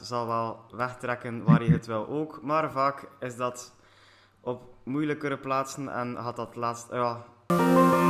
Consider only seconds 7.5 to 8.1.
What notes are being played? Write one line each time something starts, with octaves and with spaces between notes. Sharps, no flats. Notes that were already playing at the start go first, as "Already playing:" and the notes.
Already playing: F3 D5
C4 A#4
C5
F3 D5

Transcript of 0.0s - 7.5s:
zal wel wegtrekken waar je het wil ook, maar vaak is dat op moeilijkere plaatsen en gaat dat laatst, ja,